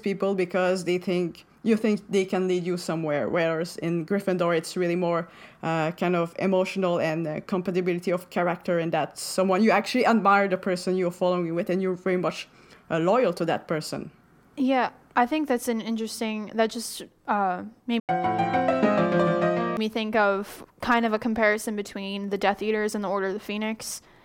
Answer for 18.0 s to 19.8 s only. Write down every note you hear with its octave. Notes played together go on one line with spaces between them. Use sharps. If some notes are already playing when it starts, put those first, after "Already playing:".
F3 F#5
A2 F#5
F3 G5
C4 F#5
C4 E5
G#3 D#5
F3 D5
F3
D5
F3
F3 D#5
A#3